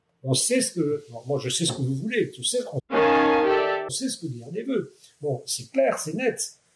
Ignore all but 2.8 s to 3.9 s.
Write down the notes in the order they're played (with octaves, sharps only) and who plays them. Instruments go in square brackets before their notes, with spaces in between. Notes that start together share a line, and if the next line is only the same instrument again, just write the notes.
[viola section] D#3 C#4 F5 G#5 A5
G4 A4 D5 E5